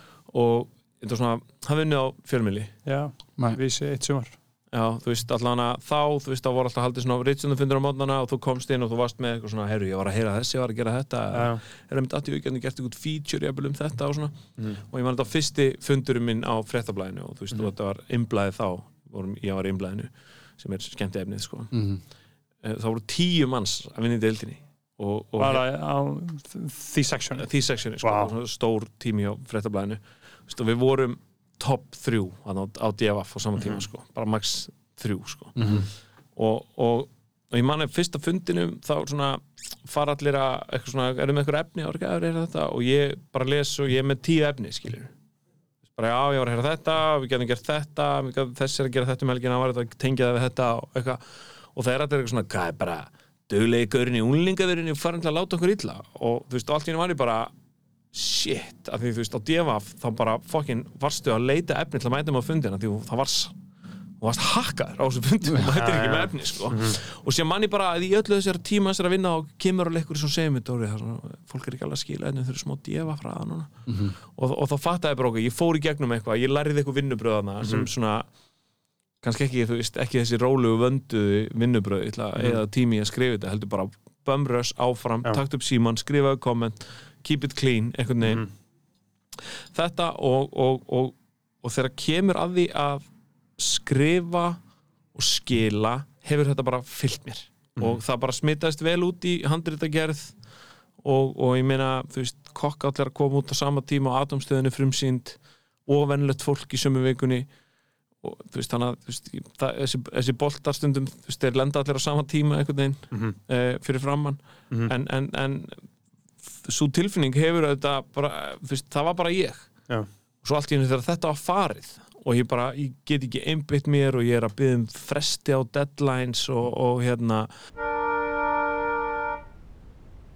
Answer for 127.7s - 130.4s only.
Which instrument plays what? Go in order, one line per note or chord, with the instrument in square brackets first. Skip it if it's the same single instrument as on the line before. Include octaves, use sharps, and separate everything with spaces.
[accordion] D4 A#4